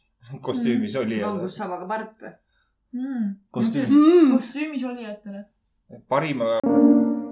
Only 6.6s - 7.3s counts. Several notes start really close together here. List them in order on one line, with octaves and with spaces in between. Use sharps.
C#4 A#3 D4